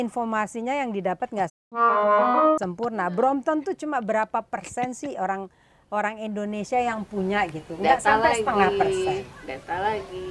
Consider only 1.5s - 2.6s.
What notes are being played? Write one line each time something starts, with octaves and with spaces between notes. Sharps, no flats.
A#3
G#3
G#3
B3
D#4